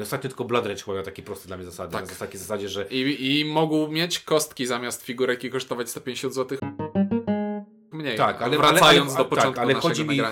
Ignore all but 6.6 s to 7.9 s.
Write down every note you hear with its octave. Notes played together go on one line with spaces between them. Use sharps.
C#3
D#3
G3
A#3
G#3